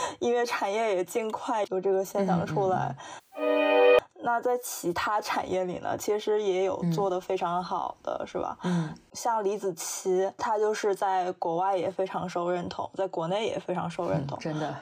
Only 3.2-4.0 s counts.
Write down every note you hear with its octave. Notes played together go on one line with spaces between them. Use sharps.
D4 G4 B4 D#5